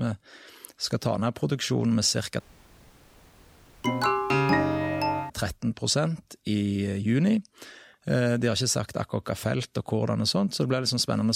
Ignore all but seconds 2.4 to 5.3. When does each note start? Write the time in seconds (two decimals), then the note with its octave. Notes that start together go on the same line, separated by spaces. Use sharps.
3.84 B2 C4 B5 C7
4.02 G4 G#5 C6 D6 E6 F#6
4.30 C#3 G4
4.49 F#1 D#4 G#5 A#6
5.02 A5